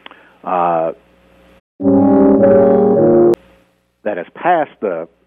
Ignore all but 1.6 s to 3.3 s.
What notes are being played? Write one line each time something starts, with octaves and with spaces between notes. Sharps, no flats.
G#2 G3 C#4
A#2 G3 C#4 G#4 C#5
G#2 D#3 A#3 F4